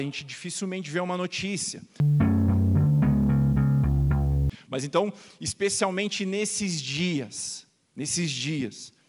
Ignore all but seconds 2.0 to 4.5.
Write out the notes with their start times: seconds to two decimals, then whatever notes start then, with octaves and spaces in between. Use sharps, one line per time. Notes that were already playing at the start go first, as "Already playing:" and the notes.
Already playing: D3
2.20 F#2 A3 C#4
2.48 F#2
2.75 D3
3.02 C#2 G#3 B3
3.29 C#3
3.56 C#3
3.83 C#2
4.10 C#2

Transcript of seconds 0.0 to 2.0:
a gente dificilmente vê uma notícia.